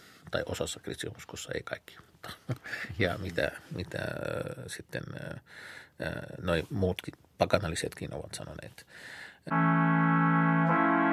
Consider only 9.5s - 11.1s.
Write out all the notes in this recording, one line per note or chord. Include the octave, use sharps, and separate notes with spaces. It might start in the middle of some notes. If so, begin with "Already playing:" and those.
Already playing: E3 A3 C#4
F3 A3 C#4 E4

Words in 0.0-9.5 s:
tai osassa kristinuskossa ei kaikki. Ja mitä, mitä sitten noin muutkin pakanallisetkin ovat sanoneet.